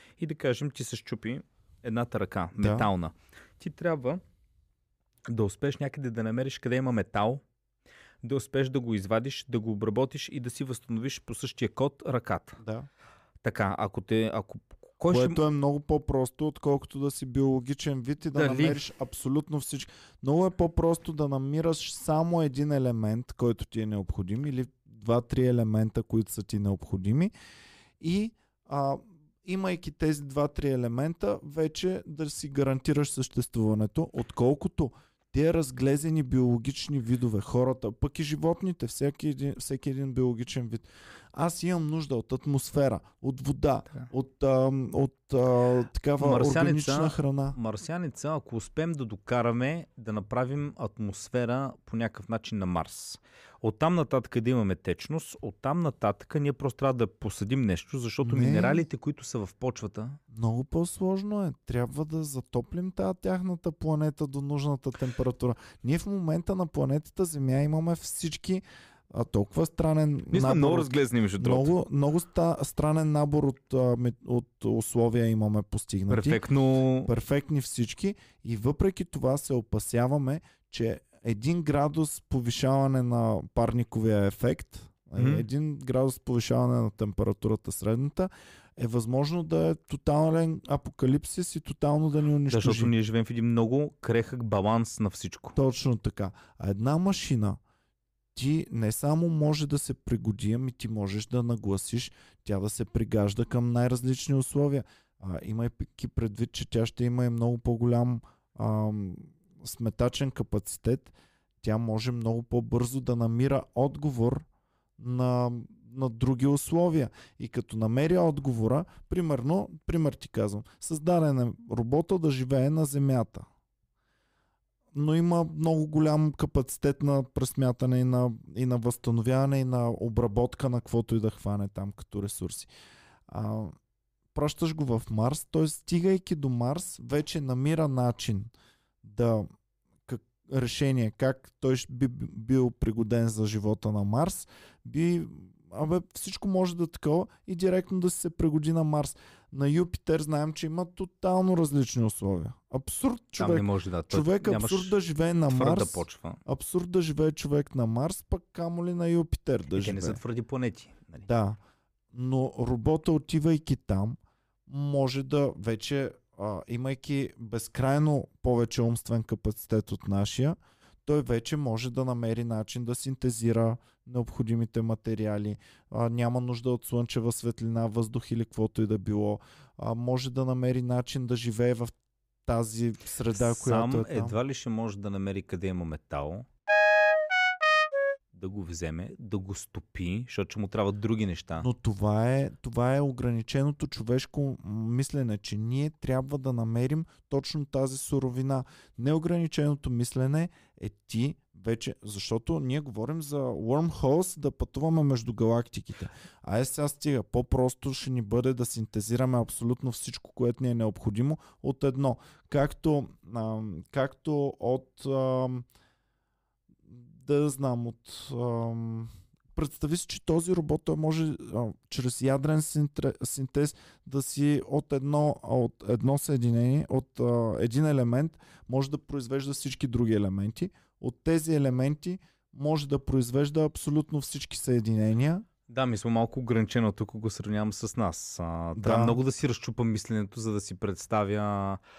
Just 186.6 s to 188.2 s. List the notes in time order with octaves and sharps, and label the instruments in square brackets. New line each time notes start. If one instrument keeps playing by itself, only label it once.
[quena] D#5 [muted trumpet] G#5
[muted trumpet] F#5
D#5
[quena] C#5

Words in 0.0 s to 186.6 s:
и да кажем, ти се щупи едната ръка, да. метална, ти трябва да успеш някъде да намериш къде има метал, да успеш да го извадиш, да го обработиш и да си възстановиш по същия код ръката. Да. Така, ако, те, ако кой Което ще... е много по-просто, отколкото да си биологичен вид и да Дали? намериш абсолютно всички. Много е по-просто да намираш само един елемент, който ти е необходим, или два-три елемента, които са ти необходими. И а, имайки тези два-три елемента, вече да си гарантираш съществуването, отколкото те разглезени биологични видове, хората, пък и животните, всеки един, всеки един биологичен вид. Аз имам нужда от атмосфера, от вода, да. от, а, от а, такава марсяница, органична храна. Марсяница, ако успеем да докараме да направим атмосфера по някакъв начин на Марс. Оттам нататък да имаме течност, оттам нататък ние просто трябва да посадим нещо, защото Не. минералите, които са в почвата... Много по-сложно е. Трябва да затоплим тази тяхната планета до нужната температура. Ние в момента на планетата Земя имаме всички а, толкова странен Ние сме много разглезни, между другото. Много, много ста, странен набор от, от условия имаме постигнати. Перфектно. Перфектни всички. И въпреки това се опасяваме, че един градус повишаване на парниковия ефект, mm-hmm. един градус повишаване на температурата средната, е възможно да е тотален апокалипсис и тотално да ни унищожи. Защото ние живеем в един много крехък баланс на всичко. Точно така. А една машина, ти не само може да се пригоди, ами ти можеш да нагласиш тя да се пригажда към най-различни условия. А, имайки предвид, че тя ще има и много по-голям а, сметачен капацитет, тя може много по-бързо да намира отговор на, на други условия. И като намери отговора, примерно, пример ти казвам, създаден е робота да живее на Земята. Но има много голям капацитет на пресмятане и на, и на възстановяване и на обработка на каквото и да хване там като ресурси. А, пращаш го в Марс, т.е. стигайки до Марс, вече намира начин да решение как той би бил пригоден за живота на Марс, би Абе, всичко може да е такова и директно да се пригоди на Марс. На Юпитер знаем, че има тотално различни условия. Абсурд човек. Там не може да. Човек абсурд да живее на Марс. Почва. Абсурд да живее човек на Марс, пък камо ли на Юпитер да и живее. Те не са твърди планети. Нали? Да. Но робота, отивайки там, може да вече а, имайки безкрайно повече умствен капацитет от нашия, той вече може да намери начин да синтезира необходимите материали. А, няма нужда от слънчева светлина, въздух или каквото и да било. А, може да намери начин да живее в тази среда, Сам която е там. едва ли ще може да намери къде има метал,